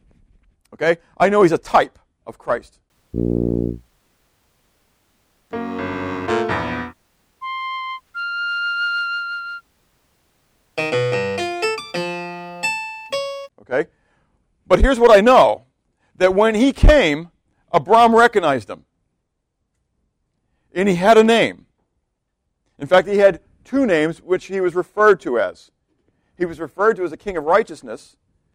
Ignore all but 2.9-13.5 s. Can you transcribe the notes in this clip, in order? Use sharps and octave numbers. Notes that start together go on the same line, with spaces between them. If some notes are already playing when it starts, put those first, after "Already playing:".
A#1
F#2 A#3
G1
A#2 A3 F4
A#1 E2 B3
C6
F6
D#3
B2
G2
F4
A4
D6
F3
A5
C#5